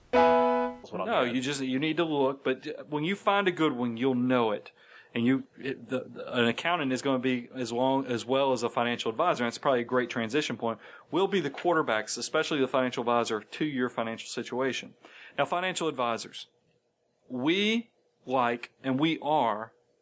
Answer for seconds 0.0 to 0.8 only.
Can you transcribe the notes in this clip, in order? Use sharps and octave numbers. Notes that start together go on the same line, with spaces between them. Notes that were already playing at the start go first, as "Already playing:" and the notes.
B3 B4 E5 G#5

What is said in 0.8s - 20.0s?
Is what no, I'm. No, you just you need to look, but when you find a good one, you'll know it and you it, the, the, an accountant is going to be as long as well as a financial advisor. And it's probably a great transition point. Will be the quarterbacks, especially the financial advisor, to your financial situation. Now, financial advisors, we like and we are